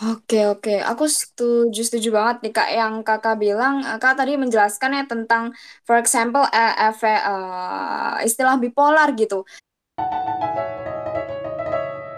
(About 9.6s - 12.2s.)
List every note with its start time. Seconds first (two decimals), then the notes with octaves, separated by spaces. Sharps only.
9.98 F#5 A5
10.12 F#5 A5
10.26 F#5 A5
10.41 E5 G#5
10.56 C#5 E5
10.77 C#5
10.86 D#5
11.06 D#5
11.15 C#5 E5
11.29 C#5
11.44 D#5
11.59 E5
11.66 D#5
11.72 C#5 E5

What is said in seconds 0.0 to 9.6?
Oke oke, aku setuju setuju banget nih kak yang kakak bilang. Eh, Kak tadi menjelaskan ya tentang, for example, eh, efek eh, istilah bipolar gitu,